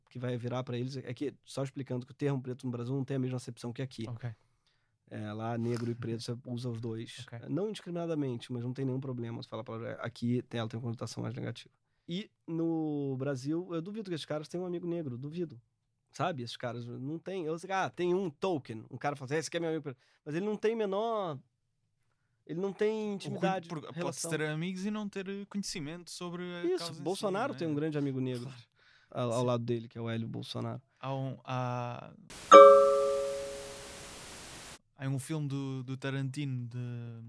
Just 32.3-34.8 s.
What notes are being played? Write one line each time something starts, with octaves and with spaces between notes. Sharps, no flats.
G#4 C#5 D6 E6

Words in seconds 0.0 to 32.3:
Que vai virar pra eles. É que, só explicando que o termo preto no Brasil não tem a mesma acepção que aqui. Ok. É, lá, negro e preto, você usa os dois. Ok. Não indiscriminadamente, mas não tem nenhum problema. Você fala a palavra. Aqui tem, ela tem uma conotação mais negativa. E no Brasil, eu duvido que esses caras tenham um amigo negro, duvido. Sabe? Esses caras não tem. Eu, ah, tem um token. Um cara fala assim, esse aqui é meu amigo. preto." Mas ele não tem menor. Ele não tem intimidade. Por- Pode-se relação. ter amigos e não ter conhecimento sobre a Isso, si, Bolsonaro é? tem um grande amigo negro Claro. ao, ao lado dele, que é o Hélio Bolsonaro. Há um, há,